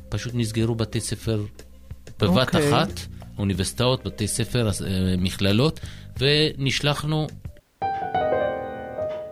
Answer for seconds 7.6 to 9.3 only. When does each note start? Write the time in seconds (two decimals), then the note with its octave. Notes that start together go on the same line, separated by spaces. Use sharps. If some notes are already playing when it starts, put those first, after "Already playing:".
7.82 G5
8.02 F#5
8.15 F#5
8.21 D#5
8.32 C5
8.40 D5
8.98 D#5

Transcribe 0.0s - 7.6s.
פשוט נסגרו בתי ספר בבת okay. אוקיי. אחת. אוניברסיטאות, בתי ספר, אה, מכללות, ונשלחנו,